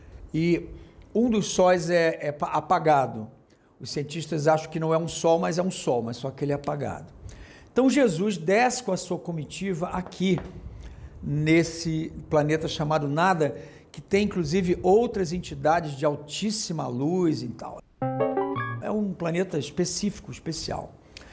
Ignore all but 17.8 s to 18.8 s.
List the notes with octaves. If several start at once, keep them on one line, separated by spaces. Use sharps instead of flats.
C3 C4
A4 C#5 D#5
C#4 G4 B5
A#2 C#6 D6 G#6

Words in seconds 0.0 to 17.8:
e um dos sóis é, é apagado. Os cientistas acham que não é um sol, mas é um sol, mas só que ele é apagado. Então Jesus desce com a sua comitiva aqui, nesse planeta chamado Nada, que tem inclusive outras entidades de altíssima luz e tal.